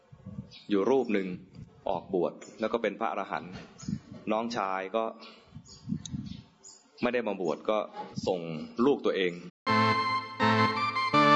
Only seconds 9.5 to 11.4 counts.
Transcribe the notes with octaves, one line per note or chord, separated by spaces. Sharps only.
A2 A3 C4 C6
A2 A3 C4 A#5
C6
D6
C6
D3 A3 D4 D5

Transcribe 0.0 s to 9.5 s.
อยู่รูปหนึ่งออกบวชแล้วก็เป็นพระอรหันต์น้องชายก็ไม่ได้มาบวชก็ส่งลูกตัวเอง